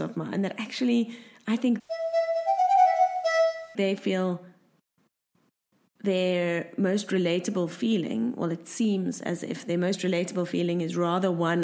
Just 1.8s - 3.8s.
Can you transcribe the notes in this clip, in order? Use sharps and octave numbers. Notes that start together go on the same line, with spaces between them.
E5
E5
E5
G5
F#5
G5
F#5
E5
F#5
E5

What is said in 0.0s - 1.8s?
of mine that actually I think